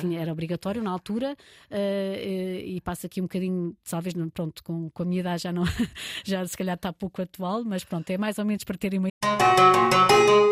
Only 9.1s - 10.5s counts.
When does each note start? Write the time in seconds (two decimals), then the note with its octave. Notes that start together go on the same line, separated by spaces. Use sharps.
9.23 G#3
9.40 A#2 F#4
9.57 F#3
9.74 A#2
9.91 F#3
10.09 A#2 G#4
10.27 G#3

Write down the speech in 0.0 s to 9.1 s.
tinha, era obrigatório na altura, uh, e passa aqui um bocadinho, talvez, pronto, com, com a minha idade já não, já se calhar está pouco atual, mas pronto, é mais ou menos para terem uma